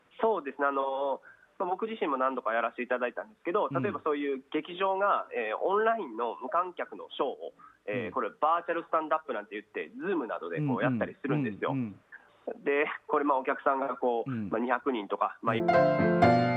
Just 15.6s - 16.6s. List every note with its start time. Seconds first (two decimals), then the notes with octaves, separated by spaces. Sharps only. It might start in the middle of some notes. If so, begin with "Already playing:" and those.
Already playing: F3 A3 E4
15.68 F5
15.73 D3 C5 E5
15.99 F3 A3
16.22 B2 D5 F5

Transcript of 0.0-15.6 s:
そうですね、あのまあ、僕自身も何度かやらせていただいたんですけど、例えばそういう劇場が、えーオンラインの無観客のショーを、えーうん。これ、バーチャルスタンダップなんて言って、ズームなどでこうやったりするんですよ。で、これ、まあお客さんがこう、うん。まあ、200人とか、まあ、ね。